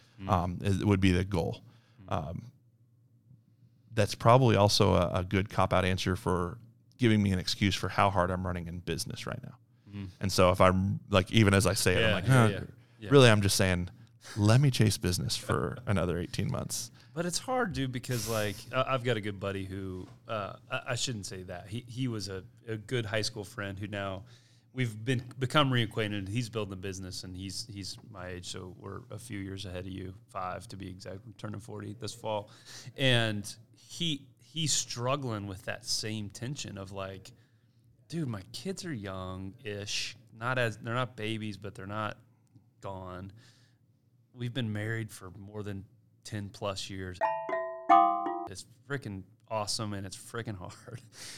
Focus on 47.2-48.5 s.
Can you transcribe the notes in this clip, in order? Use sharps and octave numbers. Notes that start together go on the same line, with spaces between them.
E5 A5 B5
F#4 E5
E4 F5 G5 C6 D6 D#6
F4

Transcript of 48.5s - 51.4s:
It's freaking awesome, and it's freaking hard,